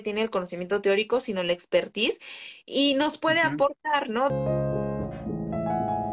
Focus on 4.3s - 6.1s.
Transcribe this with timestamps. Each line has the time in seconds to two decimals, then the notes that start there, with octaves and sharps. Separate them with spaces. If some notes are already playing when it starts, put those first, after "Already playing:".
Already playing: C#2 C#3 G#3 C5
4.46 C#2 D#5
4.72 C#3 G#3
4.99 A1
5.26 A2 E3 G#3
5.52 A1 E5
5.66 G#5
5.70 F#5
5.79 A2 E3 G#3
5.88 G#5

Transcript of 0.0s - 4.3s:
tiene el conocimiento teórico, sino la expertise y nos puede aportar, ¿no?